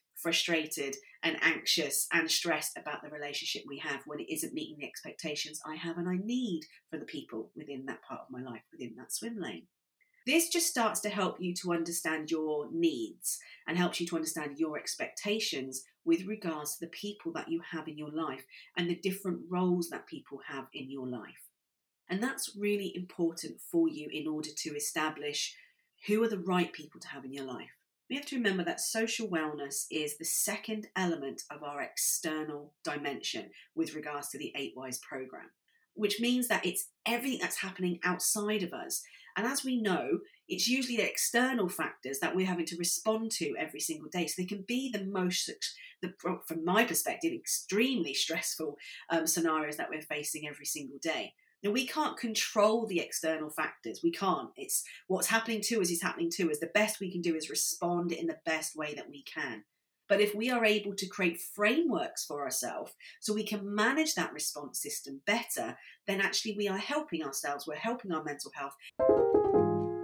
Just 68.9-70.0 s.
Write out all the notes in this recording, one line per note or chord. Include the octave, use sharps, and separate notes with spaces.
C5 E5
G#4
G4 A#4
G#4
G4
G#2 E3 G3 F4 G#4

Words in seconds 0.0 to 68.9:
frustrated and anxious and stressed about the relationship we have when it isn't meeting the expectations I have and I need for the people within that part of my life, within that swim lane. This just starts to help you to understand your needs and helps you to understand your expectations with regards to the people that you have in your life and the different roles that people have in your life. And that's really important for you in order to establish who are the right people to have in your life. We have to remember that social wellness is the second element of our external dimension with regards to the 8 Wise program, which means that it's everything that's happening outside of us and as we know, it's usually the external factors that we're having to respond to every single day. So they can be the most, the, from my perspective, extremely stressful um, scenarios that we're facing every single day. Now, we can't control the external factors. We can't. It's what's happening to us is happening to us. The best we can do is respond in the best way that we can. But if we are able to create frameworks for ourselves so we can manage that response system better, then actually we are helping ourselves, we're helping our mental health,